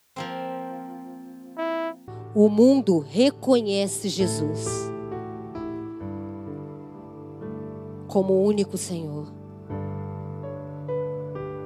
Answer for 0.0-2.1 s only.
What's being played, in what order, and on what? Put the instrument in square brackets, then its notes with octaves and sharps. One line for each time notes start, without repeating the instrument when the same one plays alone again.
[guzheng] F3 A#3 C4
[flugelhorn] E4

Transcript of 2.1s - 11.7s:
o mundo reconhece Jesus como o único Senhor.